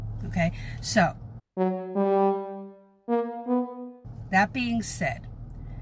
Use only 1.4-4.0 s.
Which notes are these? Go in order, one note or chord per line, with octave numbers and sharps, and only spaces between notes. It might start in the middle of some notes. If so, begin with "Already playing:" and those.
F#3
G3
A#3
B3